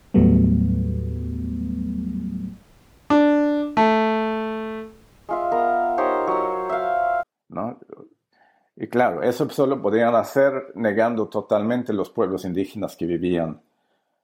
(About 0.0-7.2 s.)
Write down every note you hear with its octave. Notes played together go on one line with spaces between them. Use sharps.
D#2 A2 F#3 G3 A3 B3
D4
A3
G#3 F4 E5
B3 A#4 A#5
D#4 G4 C5 C#5
F#3 E6
E5 F5